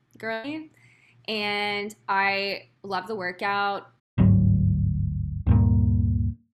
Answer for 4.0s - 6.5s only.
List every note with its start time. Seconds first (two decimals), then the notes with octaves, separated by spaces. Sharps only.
4.18 G1 D2 G#2 F#3
5.47 D2 G2 A#2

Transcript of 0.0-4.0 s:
girlie, and I love the workout.